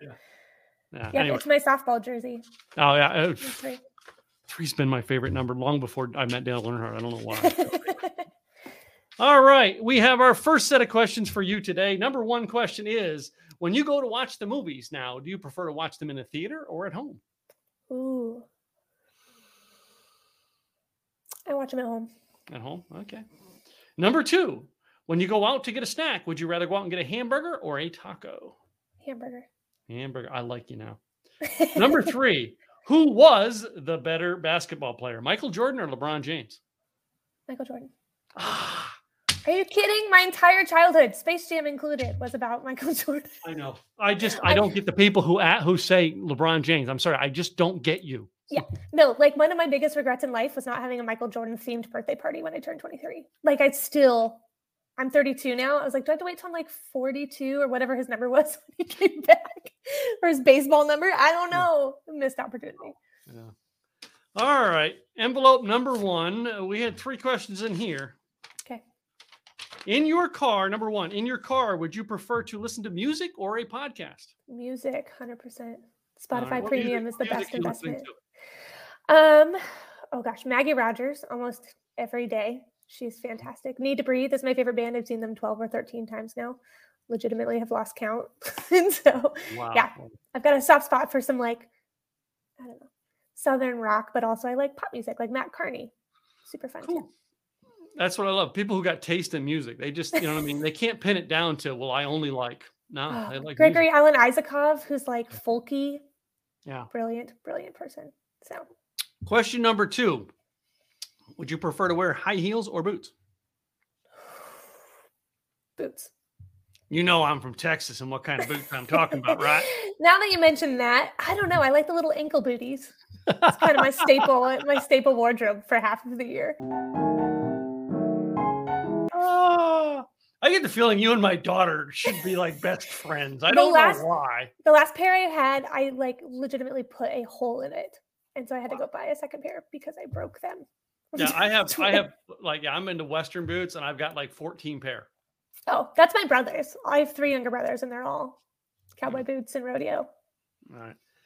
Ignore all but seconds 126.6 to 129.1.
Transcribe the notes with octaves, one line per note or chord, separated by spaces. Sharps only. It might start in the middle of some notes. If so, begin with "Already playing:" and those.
Already playing: C3
F#5 A5
D#3 F#3 A3 E5 G#5
F#5 A5
C3
D#3 F#3 A3
C#3 G#5 C6
F#5 A5
E3 G#3